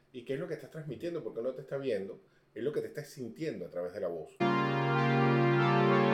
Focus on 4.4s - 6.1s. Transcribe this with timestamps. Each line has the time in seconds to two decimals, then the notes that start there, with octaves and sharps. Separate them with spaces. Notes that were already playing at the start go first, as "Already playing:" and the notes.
Already playing: C#3 G3 A#3 F4
4.95 G4
5.58 A4
5.90 C#5